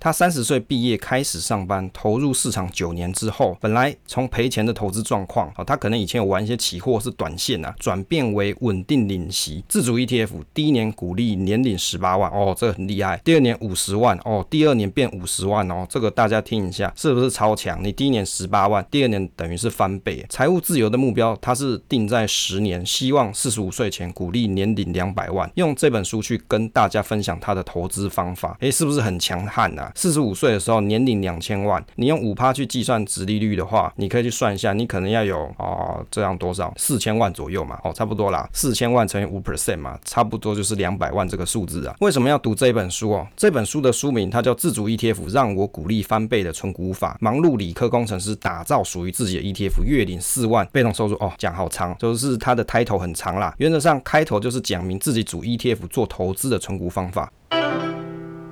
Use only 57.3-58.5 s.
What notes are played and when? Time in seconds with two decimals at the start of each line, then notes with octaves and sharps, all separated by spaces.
57.52 C3 E4
57.61 D4
57.69 E3 C4
57.79 E4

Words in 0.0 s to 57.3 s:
他三十岁毕业开始上班，投入市场九年之后，本来从赔钱的投资状况，哦，他可能以前有玩一些期货是短线啊，转变为稳定领息，自主 ETF，第一年股利年领十八万，哦，这个很厉害，第二年五十万，哦，第二年变五十万，哦，这个大家。听一下，是不是超强？你第一年十八万，第二年等于是翻倍。财务自由的目标，它是定在十年，希望四十五岁前鼓励年领两百万。用这本书去跟大家分享他的投资方法，诶，是不是很强悍啊？四十五岁的时候年领两千万，你用五趴去计算值利率的话，你可以去算一下，你可能要有啊、呃、这样多少四千万左右嘛，哦，差不多啦，四千万乘以五 percent 嘛，差不多就是两百万这个数字啊。为什么要读这本书哦？这本书的书名它叫《自主 ETF 让我股利翻倍的存股法，忙碌理科工程师打造属于自己的 ETF，月领四万被动收入哦，讲好长，就是它的 title 很长啦。原则上开头就是讲明自己组 ETF 做投资的存股方法。